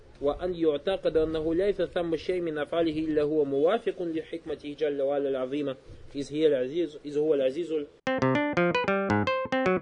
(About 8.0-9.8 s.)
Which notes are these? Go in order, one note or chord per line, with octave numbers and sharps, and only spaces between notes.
C4
C3
D4
F3
B4
G3
G#2
C5
C4
F#3